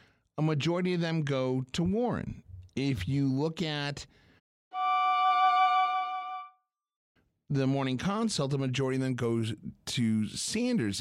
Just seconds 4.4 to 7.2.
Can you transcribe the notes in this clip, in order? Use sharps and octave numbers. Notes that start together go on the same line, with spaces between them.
F#5 D6